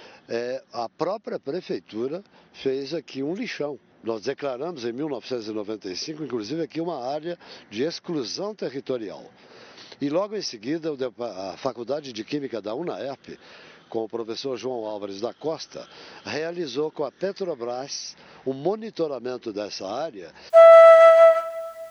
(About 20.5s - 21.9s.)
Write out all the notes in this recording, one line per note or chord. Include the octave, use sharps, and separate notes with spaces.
E5